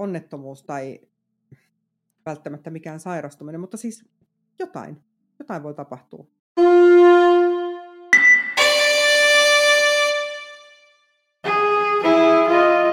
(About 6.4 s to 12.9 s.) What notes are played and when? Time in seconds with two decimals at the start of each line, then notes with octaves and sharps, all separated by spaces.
6.59 F4
8.13 B6
8.57 D5
11.45 G#4
12.03 E4 G#4
12.48 F4 D#5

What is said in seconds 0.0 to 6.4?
onnettomuus tai välttämättä mikään sairastuminen, mutta siis jotain, jotain voi tapahtua